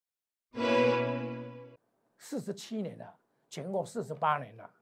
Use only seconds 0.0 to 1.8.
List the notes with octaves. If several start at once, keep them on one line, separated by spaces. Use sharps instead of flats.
B2 A#3 C#4 E4 B4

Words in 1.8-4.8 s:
四十七年了，前后四十八年了。